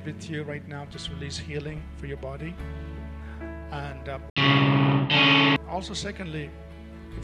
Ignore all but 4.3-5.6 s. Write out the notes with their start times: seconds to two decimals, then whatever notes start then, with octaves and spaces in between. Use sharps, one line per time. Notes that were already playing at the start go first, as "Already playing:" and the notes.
4.38 B1 C#3
5.11 D3 C#4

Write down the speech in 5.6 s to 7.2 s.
also, secondly, if